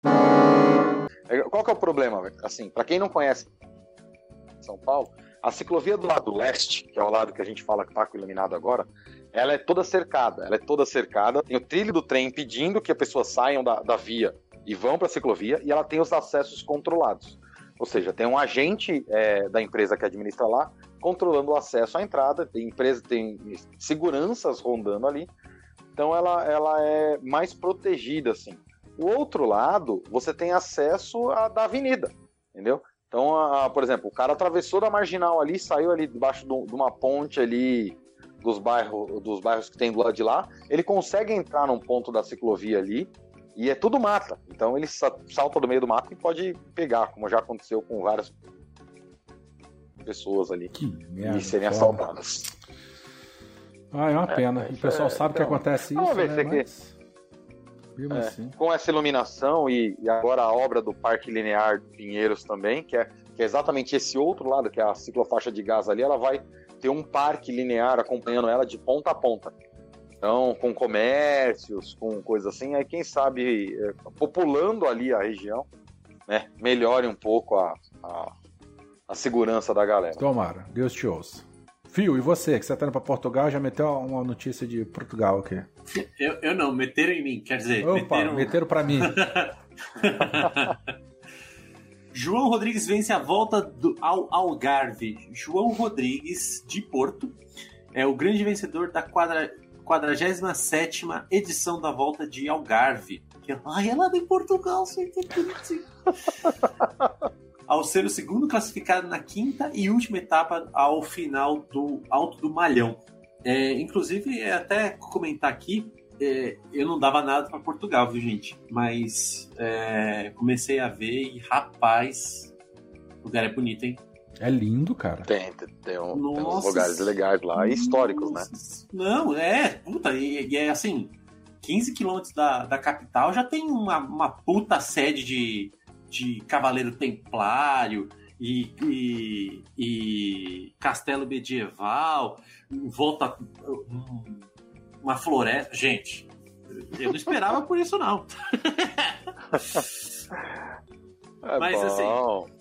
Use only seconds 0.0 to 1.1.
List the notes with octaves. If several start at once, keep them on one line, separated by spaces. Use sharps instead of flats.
D3 D#3 G#3 B3 C#4 D4